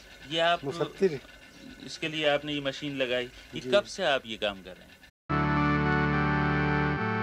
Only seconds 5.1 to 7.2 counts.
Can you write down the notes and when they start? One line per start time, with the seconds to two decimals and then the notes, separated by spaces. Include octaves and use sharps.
5.30 D2 D3 F#3 A3 E4
5.49 E4
5.57 D4
5.85 F#4
6.13 G4
6.97 A2 F#3 A3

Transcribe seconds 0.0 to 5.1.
ये आप मुसत्तिर इसके लिए आपने ये मशीन लगाई। ये कब से आप ये काम कर रहे हैं?